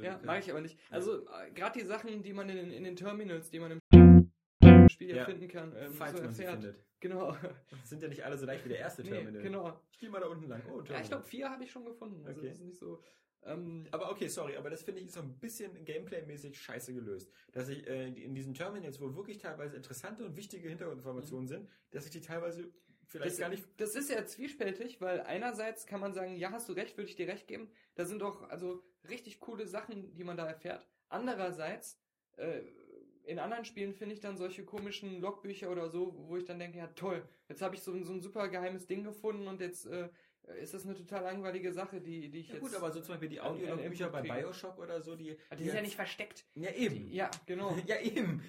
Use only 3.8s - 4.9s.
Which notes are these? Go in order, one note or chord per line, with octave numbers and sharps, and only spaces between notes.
F2 F3 B3
F#2 F3 B3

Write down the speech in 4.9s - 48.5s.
Spiel ja Ja. finden kann, ähm, Falls so man erfährt. findet. Genau. Das sind ja nicht alle so leicht wie der erste nee, Terminal. genau. Ich gehe mal da unten lang. Oh, Ja, Terminal. ich glaube, vier habe ich schon gefunden. Also Okay. das ist nicht so. Ähm, Aber okay, sorry, aber das finde ich so ein bisschen gameplay-mäßig scheiße gelöst. Dass ich äh, in diesen Terminals, wo wirklich teilweise interessante und wichtige Hintergrundinformationen sind, dass ich die teilweise vielleicht das, gar nicht. das ist ja zwiespältig, weil einerseits kann man sagen, ja, hast du recht, würde ich dir recht geben. Da sind doch also richtig coole Sachen, die man da erfährt. Andererseits, äh, in anderen Spielen finde ich dann solche komischen Logbücher oder so, wo ich dann denke, ja toll, jetzt habe ich so, ein- so ein super geheimes Ding gefunden und jetzt äh, ist das eine total langweilige Sache, die, die ich Ja jetzt... gut, aber so zum Beispiel die an Audiologbücher bei. Bioshock oder so, die. die sind ja nicht versteckt. Ja, eben. Die, ja, genau. Ja, eben.